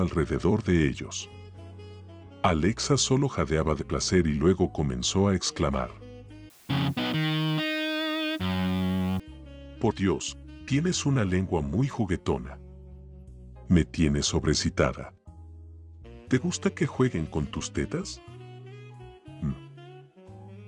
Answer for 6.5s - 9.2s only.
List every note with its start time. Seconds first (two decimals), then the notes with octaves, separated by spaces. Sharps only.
6.70 F2 C#3
6.97 B3 D#4
7.14 D#3
7.58 D#4
8.40 F#2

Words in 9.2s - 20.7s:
Por Dios, tienes una lengua muy juguetona. Me tienes sobrecitada. ¿Te gusta que jueguen con tus tetas? Mm.